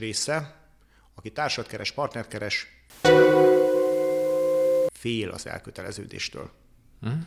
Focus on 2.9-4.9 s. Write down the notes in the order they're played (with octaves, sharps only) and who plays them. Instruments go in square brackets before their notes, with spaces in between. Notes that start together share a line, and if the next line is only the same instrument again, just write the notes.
[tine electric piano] D#3 [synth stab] F#4 B4 [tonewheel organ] C5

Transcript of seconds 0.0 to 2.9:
része, aki társat keres, partnert keres,